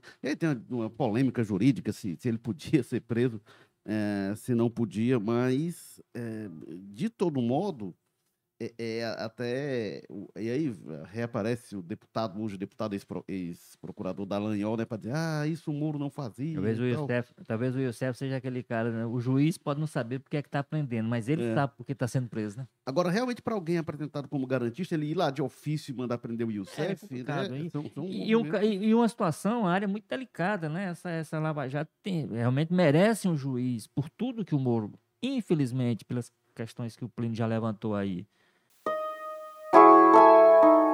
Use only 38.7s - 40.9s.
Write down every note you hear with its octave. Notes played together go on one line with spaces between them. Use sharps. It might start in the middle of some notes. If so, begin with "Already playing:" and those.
D#5
F#3 E4 G#4 C#6
A4 E5 G#5
D#4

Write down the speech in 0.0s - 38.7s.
E aí tem uma, uma polêmica jurídica se, se ele podia ser preso, eh, se não podia, mas eh, de todo modo, é, é até. E aí reaparece o deputado, hoje, o deputado ex-pro- ex-procurador Dallagnol, né, para dizer, ah, isso o Moro não fazia. Talvez o. Youssef, talvez o Youssef seja aquele cara, né? O juiz pode não saber porque é que tá aprendendo, mas ele É. sabe porque tá sendo preso, né? Agora, realmente, para alguém apresentado como garantista, ele ir lá de ofício e mandar prender o Youssef, complicado, né? hein? São, são e- e uma situação, uma área muito delicada, né? Essa, essa Lava Jato tem, realmente merece um juiz por tudo que o Moro, infelizmente, pelas questões que o Plínio já levantou aí,